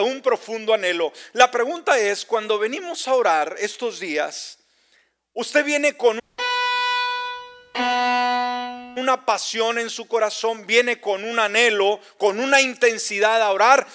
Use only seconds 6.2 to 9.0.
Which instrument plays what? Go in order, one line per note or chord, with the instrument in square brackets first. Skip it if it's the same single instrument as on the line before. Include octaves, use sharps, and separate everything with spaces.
[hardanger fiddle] B4
B3